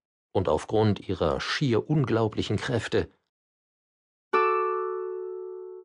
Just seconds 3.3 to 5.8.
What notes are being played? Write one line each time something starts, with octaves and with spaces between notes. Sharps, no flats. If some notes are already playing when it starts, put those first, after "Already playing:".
F#4 A4 D6 E6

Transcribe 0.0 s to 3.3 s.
und aufgrund ihrer schier unglaublichen Kräfte